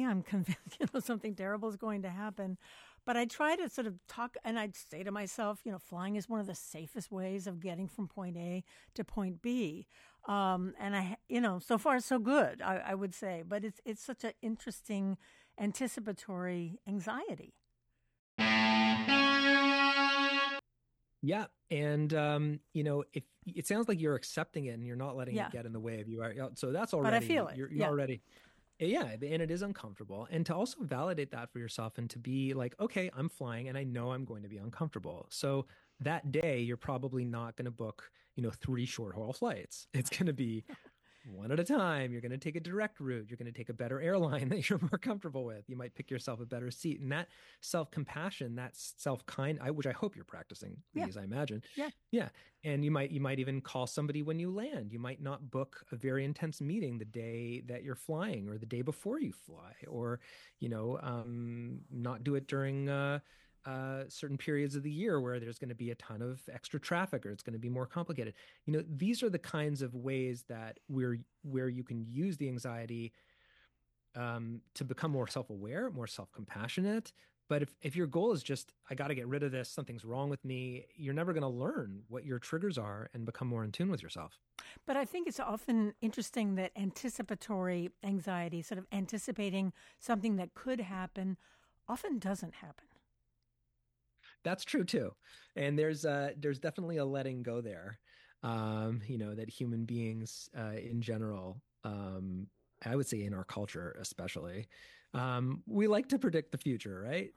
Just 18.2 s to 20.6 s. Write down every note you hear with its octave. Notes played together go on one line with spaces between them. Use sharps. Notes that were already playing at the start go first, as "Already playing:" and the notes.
A2
C#4